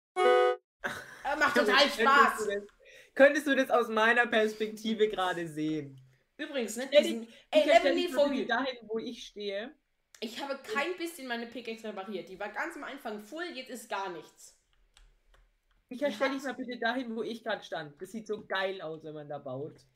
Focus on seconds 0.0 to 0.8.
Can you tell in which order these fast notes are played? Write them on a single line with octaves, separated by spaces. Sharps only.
F#4 G#4 B4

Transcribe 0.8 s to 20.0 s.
Aber macht total Könntest du Spaß. das, könntest du das aus meiner Perspektive gerade sehen? Übrigens, ne? Diesen, ey, Level nie vor dahin, wo ich stehe. Ich habe kein bisschen meine Pickaxe repariert. Die war ganz am Anfang full, jetzt ist gar nichts. Micha, stell dich mal bitte dahin, wo ich gerade stand. Das sieht so geil aus, wenn man da baut.